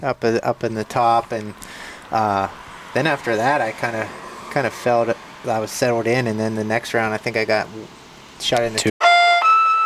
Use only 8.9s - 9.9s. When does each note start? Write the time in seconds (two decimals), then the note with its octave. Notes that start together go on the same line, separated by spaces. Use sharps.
9.02 F5
9.44 E6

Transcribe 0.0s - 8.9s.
up up in the top, and uh, then after that, I kind of kind of felt I was settled in, and then the next round, I think I got shot in the Two.